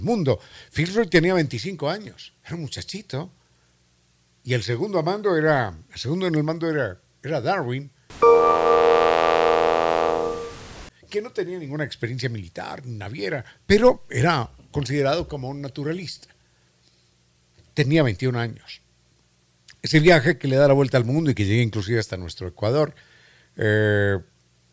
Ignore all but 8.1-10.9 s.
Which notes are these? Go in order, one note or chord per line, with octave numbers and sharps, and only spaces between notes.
E2 A#4 D6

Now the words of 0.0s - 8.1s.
mundo. Fitzroy tenía 25 años, era un muchachito y el segundo mando era, el segundo en el mando era, era Darwin,